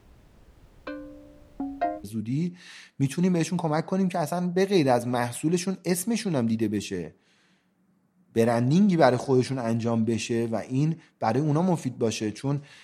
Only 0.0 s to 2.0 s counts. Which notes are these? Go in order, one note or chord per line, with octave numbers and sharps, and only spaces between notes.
D4 C5 D5
C#4 F#5
D#4 C5 D#5 F5 C7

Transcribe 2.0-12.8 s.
زودی می‌تونیم بهشون کمک کنیم که اصلا به غیر از محصولشون اسمشون هم دیده بشه. برندینگی برای خودشون انجام بشه و این برای اونا مفید باشه. چون